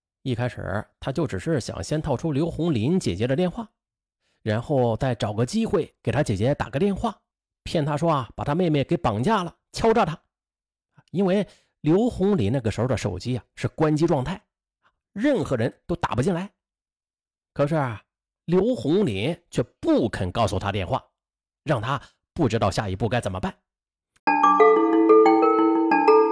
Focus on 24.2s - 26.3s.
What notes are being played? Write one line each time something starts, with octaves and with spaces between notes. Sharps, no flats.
D4 A5
D4 D6
A4 F5
E4
E4
A4
E4 G5
A#4
E4
E4
D4 A5
A4 A#5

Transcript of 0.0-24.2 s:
一开始他就只是想先套出刘红林姐姐的电话，然后再找个机会给他姐姐打个电话，骗他说啊把他妹妹给绑架了，敲诈他。因为刘红林那个时候的手机啊是关机状态，任何人都打不进来。可是刘红林却不肯告诉他电话，让他不知道下一步该怎么办。